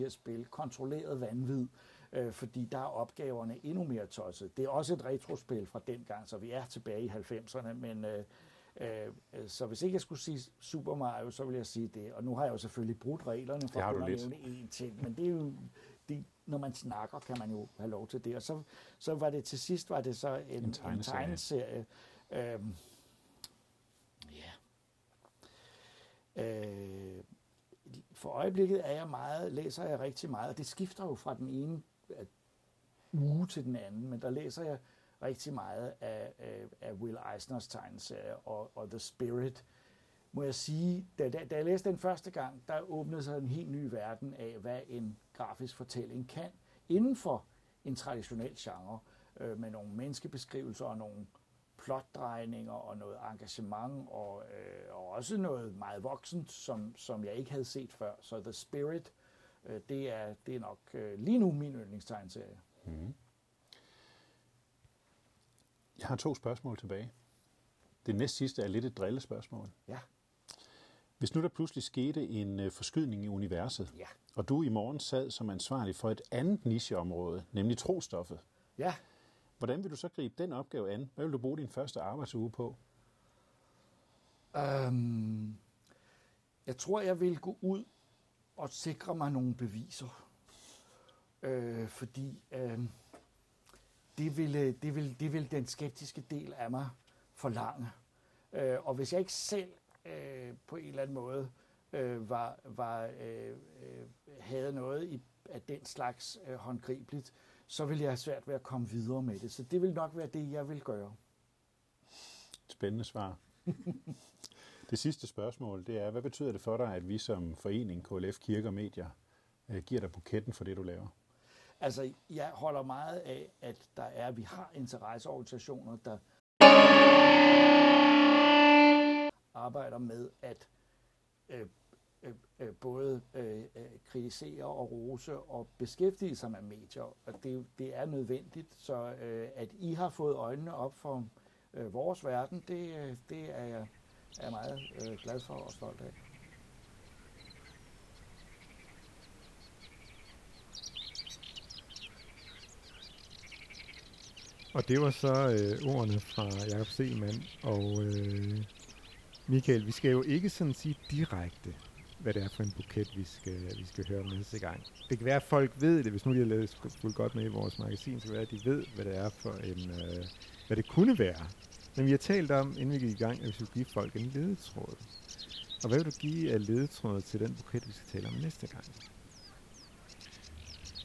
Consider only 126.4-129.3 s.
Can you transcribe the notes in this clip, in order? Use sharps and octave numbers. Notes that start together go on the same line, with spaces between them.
G#3 C#4 D4 C#5 D5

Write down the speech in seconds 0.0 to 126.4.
her spil, kontrolleret vanvid, øh, fordi der er opgaverne endnu mere tosset. Det er også et retrospil fra dengang, så vi er tilbage i 90'erne, men øh, så hvis ikke jeg skulle sige Super Mario, så vil jeg sige det. Og nu har jeg jo selvfølgelig brudt reglerne for at nævne én ting, men det er jo, det, når man snakker, kan man jo have lov til det. Og så, så var det til sidst, var det så en, En en tegneserie. tegneserie. Øhm, ja. Øh, for øjeblikket er jeg meget, læser jeg rigtig meget, og det skifter jo fra den ene øh, uge til den anden, men der læser jeg rigtig meget af, af, af Will Eisners tegneserie og, og The Spirit. Må jeg sige, da, da, da jeg læste den første gang, der åbnede sig en helt ny verden af, hvad en grafisk fortælling kan inden for en traditionel genre, øh, med nogle menneskebeskrivelser og nogle plotdrejninger og noget engagement og, øh, og også noget meget voksent, som, som jeg ikke havde set før. Så The Spirit, øh, det, er, det er nok øh, lige nu min yndlingstegneserie. Mm. Jeg har to spørgsmål tilbage. Det næste sidste er lidt et drillespørgsmål. Ja. Hvis nu der pludselig skete en øh, forskydning i universet, Ja. og du i morgen sad som ansvarlig for et andet nicheområde, nemlig trostoffet, Ja. hvordan vil du så gribe den opgave an? Hvad vil du bruge din første arbejdsuge på? Øhm, jeg tror, jeg vil gå ud og sikre mig nogle beviser. Øh, fordi øh, det, ville, det, vil, det vil den skeptiske del af mig forlange. Øh, og hvis jeg ikke selv øh, på en eller anden måde øh, var, var, øh, øh, havde noget i, af den slags øh, håndgribeligt, så ville jeg have svært ved at komme videre med det. Så det vil nok være det, jeg vil gøre. Spændende svar. det sidste spørgsmål, det er, hvad betyder det for dig, at vi som forening KLF Kirke og Medier øh, giver dig buketten for det, du laver? Altså, jeg holder meget af, at der er, vi har interesseorganisationer, der